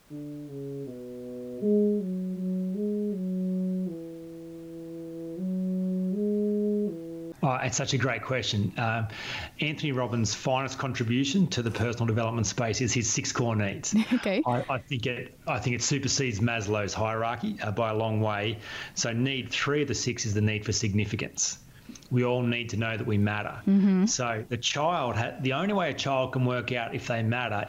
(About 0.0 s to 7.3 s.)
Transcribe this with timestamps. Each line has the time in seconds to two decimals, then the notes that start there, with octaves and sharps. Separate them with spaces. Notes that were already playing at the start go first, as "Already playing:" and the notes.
0.10 D3
0.48 C#3
0.87 B2
1.62 G#3
2.00 F#3
2.36 F#3
2.74 G#3
3.12 F#3
3.87 E3
5.37 F#3
6.13 G#3
6.88 E3